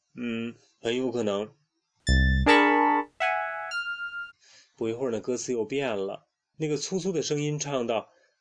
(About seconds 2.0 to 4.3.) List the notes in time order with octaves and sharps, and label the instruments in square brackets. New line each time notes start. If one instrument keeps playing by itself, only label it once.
[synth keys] C2 A6
D4 G#4 A#4 A5 B5 C#6
E5 F#5 G#5
F6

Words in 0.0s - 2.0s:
嗯，很有可能。